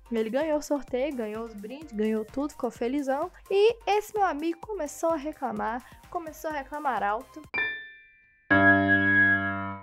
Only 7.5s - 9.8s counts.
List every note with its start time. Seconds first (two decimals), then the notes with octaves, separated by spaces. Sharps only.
7.54 A6 D7
8.50 G2 G#6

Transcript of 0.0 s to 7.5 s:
Ele ganhou o sorteio, ganhou os brindes, ganhou tudo, ficou felizão. E esse meu amigo começou a reclamar, começou a reclamar alto.